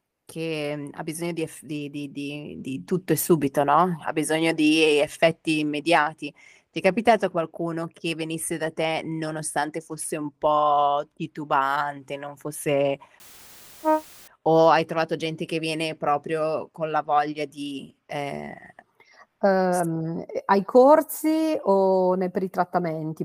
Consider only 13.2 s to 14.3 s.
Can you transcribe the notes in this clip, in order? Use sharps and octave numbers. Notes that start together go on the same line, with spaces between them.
D#4